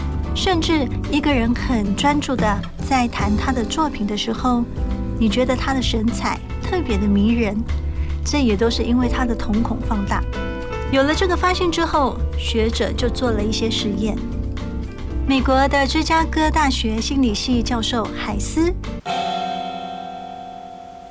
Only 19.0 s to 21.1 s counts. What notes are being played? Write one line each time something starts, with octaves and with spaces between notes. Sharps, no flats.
G2 F3 F#3 C4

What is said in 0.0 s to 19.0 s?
甚至一个人很专注的在谈他的作品的时候，你觉得他的神采特别的迷人，这也都是因为他的瞳孔放大。有了这个发现之后，学者就做了一些实验。美国的芝加哥大学心理系教授海斯